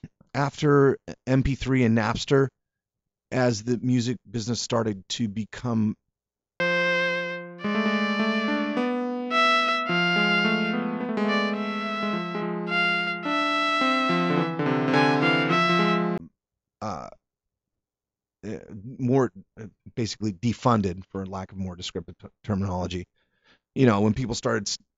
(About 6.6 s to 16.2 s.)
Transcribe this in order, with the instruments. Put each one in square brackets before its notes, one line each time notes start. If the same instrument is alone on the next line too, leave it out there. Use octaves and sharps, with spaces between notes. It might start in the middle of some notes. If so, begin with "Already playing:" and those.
Already playing: [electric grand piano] F3 [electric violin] C5
[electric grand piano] G#3 [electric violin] D5
[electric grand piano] A3
G#3
A3
D4
B3
[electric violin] E5
[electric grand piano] F3 [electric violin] F5
[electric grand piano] G#3
A3
B3
B3
A3
G#3
[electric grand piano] A3 [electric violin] D5
[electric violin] E5
[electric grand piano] G#3
F3
G#3
F3
[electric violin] F5
[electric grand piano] D4 [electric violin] E5
[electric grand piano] C4
F3
D3
E3
D3
C3
C3
[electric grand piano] D3 [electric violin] G#5
[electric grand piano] E3 [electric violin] F5
[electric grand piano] F3 [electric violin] E5
[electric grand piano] F3
G#3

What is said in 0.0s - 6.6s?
after MP3 and Napster, as the music business started to become